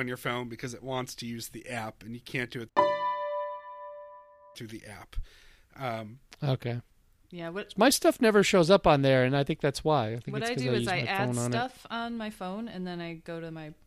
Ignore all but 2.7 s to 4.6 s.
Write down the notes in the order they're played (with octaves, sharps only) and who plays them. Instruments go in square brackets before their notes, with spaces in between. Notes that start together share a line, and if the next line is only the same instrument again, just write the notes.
[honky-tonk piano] D5 B5